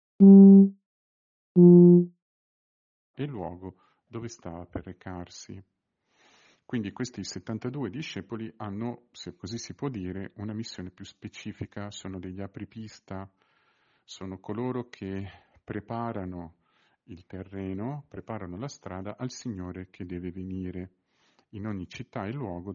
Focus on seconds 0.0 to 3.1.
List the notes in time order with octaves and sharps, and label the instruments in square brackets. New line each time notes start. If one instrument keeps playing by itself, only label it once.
[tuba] G3
F3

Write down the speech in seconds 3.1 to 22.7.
e luogo dove stava per recarsi. Quindi questi 72 discepoli hanno, se così si può dire, una missione più specifica, sono degli apripista, sono coloro che preparano il terreno, preparano la strada al Signore che deve venire in ogni città e luogo